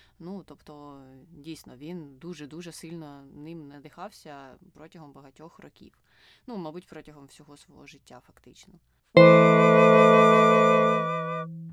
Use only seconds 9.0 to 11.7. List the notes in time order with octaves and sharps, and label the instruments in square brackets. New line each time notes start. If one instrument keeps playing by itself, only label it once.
[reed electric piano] E3 [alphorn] A3 [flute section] B4 D#5 D6 [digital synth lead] C5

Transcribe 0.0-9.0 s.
Ну тобто, дійсно, він дуже-дуже сильно ним надихався протягом багатьох років. Ну, мабуть, протягом всього свого життя, фактично.